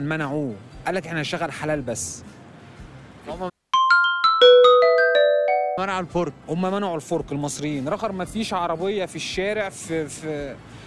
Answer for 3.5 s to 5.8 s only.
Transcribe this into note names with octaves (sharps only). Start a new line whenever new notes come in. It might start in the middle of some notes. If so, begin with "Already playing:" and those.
C6
F6
G7
E6
B4
D#6
E5
G6
D5
F#5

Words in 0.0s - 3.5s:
منعوه. قال لك إحنا هنشغل حلال بس. هم